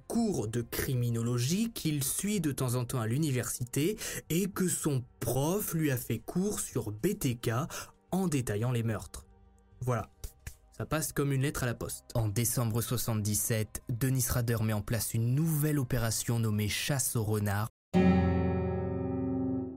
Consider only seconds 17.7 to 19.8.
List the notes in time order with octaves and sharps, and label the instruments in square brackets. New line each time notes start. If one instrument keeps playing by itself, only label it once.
[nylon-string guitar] F2 A2 C3 E3 F#3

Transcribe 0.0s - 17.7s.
cours de criminologie qu'il suit de temps en temps à l'université et que son prof lui a fait cours sur BTK en détaillant les meurtres. Voilà. Ça passe comme une lettre à la poste. En décembre 77, Denis Rader met en place une nouvelle opération nommée Chasse au renard